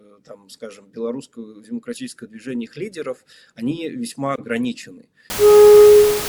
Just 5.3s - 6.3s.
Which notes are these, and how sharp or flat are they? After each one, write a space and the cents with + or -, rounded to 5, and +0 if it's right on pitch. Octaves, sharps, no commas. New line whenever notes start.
G#4 +10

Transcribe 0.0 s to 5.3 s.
там, скажем, белорусского демократического движения их лидеров, они весьма ограничены.